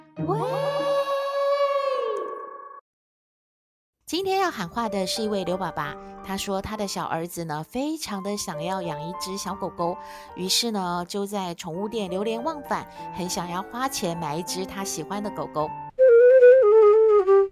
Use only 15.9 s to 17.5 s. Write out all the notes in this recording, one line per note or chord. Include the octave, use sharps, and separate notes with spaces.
C5
A#4
B4
C5
B4
C5
G#4
A4
G#4
A4
G#4
F#4
G4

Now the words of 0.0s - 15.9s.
喂，今天要喊话的是一位刘爸爸。他说他的小儿子呢，非常的想要养一只小狗狗，于是呢就在宠物店流连忘返，很想要花钱买一只他喜欢的狗狗。